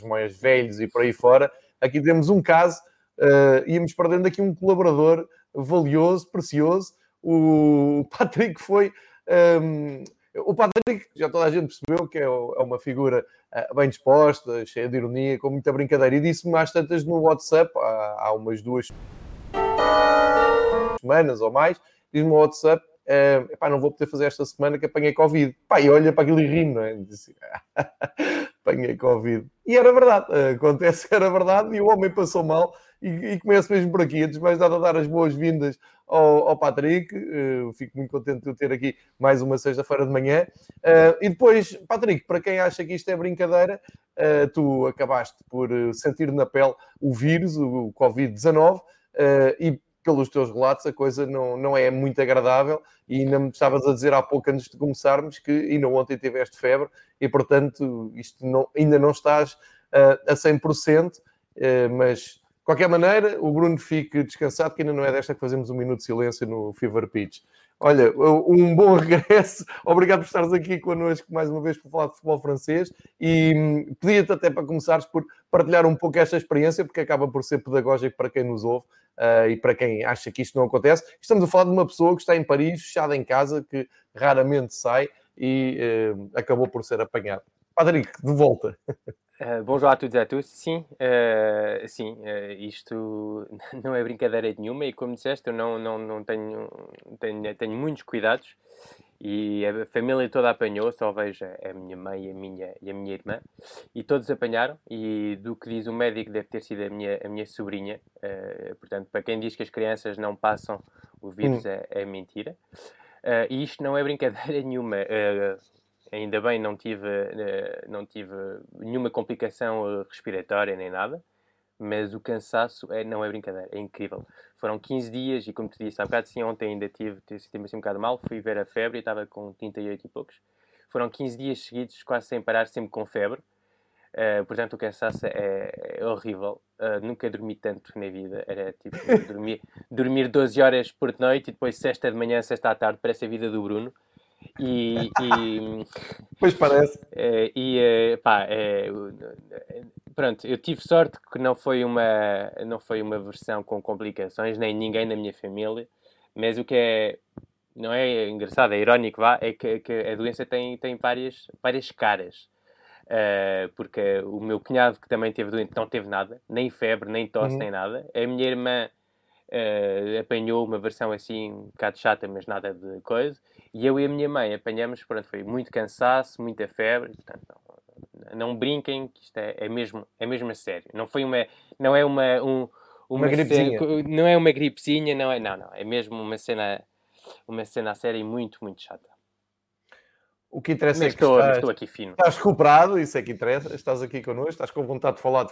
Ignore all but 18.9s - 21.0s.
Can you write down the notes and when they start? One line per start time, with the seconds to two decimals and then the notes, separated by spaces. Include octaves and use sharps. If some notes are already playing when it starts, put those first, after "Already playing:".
19.54 G4 A4 E5 F5
19.78 C#4 D4 B4 D#5 F5
20.36 A#4
20.71 A3 A#3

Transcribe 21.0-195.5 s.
semanas ou mais, diz-me no WhatsApp Uh, epá, não vou poder fazer esta semana que apanhei Covid. Pá, e olha para aquilo e rimo, não é? Disse, apanhei Covid. E era verdade, uh, acontece era verdade, e o homem passou mal, e, e começo mesmo por aqui. Antes mais nada, dar as boas-vindas ao, ao, Patrick. Uh, fico muito contente de o ter aqui mais uma sexta-feira de manhã. Uh, e depois, Patrick, para quem acha que isto é brincadeira, uh, tu acabaste por sentir na pele o vírus, o Covid-19, e pelos teus relatos, a coisa não, não é muito agradável e ainda me estavas a dizer há pouco antes de começarmos que ainda ontem tiveste febre e, portanto, isto não, ainda não estás uh, a 100%, uh, mas de qualquer maneira, o Bruno fique descansado que ainda não é desta que fazemos um minuto de silêncio no Fever Pitch. Olha, um bom regresso. Obrigado por estares aqui connosco mais uma vez para falar de futebol francês e hum, pedia-te até para começares por partilhar um pouco esta experiência, porque acaba por ser pedagógico para quem nos ouve uh, e para quem acha que isto não acontece. Estamos a falar de uma pessoa que está em Paris, fechada em casa, que raramente sai e uh, acabou por ser apanhado. Patrick, de volta. Uh, bonjour a todos e a todos. Sim, uh, sim uh, isto não é brincadeira nenhuma e, como disseste, eu não, não, não tenho, tenho, tenho muitos cuidados e a família toda apanhou, só vejo a minha mãe e a minha, e a minha irmã, e todos apanharam. E do que diz o médico, deve ter sido a minha, a minha sobrinha. portanto, para quem diz que as crianças não passam o vírus, hum. é, é, mentira. e isto não é brincadeira nenhuma ainda bem não tive, eh, não tive nenhuma complicação eh, respiratória nem nada, mas o cansaço é, não é brincadeira, é incrível. Foram 15 dias e, como te disse há bocado, sim, ontem ainda tive, senti-me assim um bocado mal, fui ver a febre e estava com 38 e poucos. Foram 15 dias seguidos, quase sem parar, sempre com febre. Uh, portanto, o cansaço é, é horrível. Uh, nunca dormi tanto na vida. Era tipo dormir, dormir 12 horas por noite e depois sexta de manhã, sexta à tarde. Parece a vida do Bruno. E, e pois parece. É, e é, pá, é, pronto, eu tive sorte que não foi uma não foi uma versão com complicações nem ninguém na minha família, mas o que é não é engraçado, é irónico, vá, é que, que a doença tem, tem várias, várias caras. Uh, porque o meu cunhado, que também teve doente, não teve nada, nem febre, nem tosse, uhum. nem nada. A minha irmã uh, apanhou uma versão assim um bocado chata, mas nada de coisa. E eu e a minha mãe apanhamos, pronto, foi muito cansaço, muita febre, portanto, não, não brinquem, que isto é, é, mesmo, é mesmo a sério. Não foi uma, não é uma, um, uma, uma gripezinha. não é uma gripezinha, não é, não, não, é mesmo uma cena, uma cena a sério e muito, muito chata. O que interessa mas é que estou, estás, estou aqui fino. estás recuperado, isso é que interessa, estás aqui connosco, estás com vontade de falar de